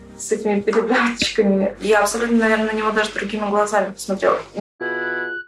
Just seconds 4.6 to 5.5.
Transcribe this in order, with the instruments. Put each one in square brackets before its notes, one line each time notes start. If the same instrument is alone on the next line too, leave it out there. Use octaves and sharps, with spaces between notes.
[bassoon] B2 [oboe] E4 [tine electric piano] F4 G#4 [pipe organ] F#6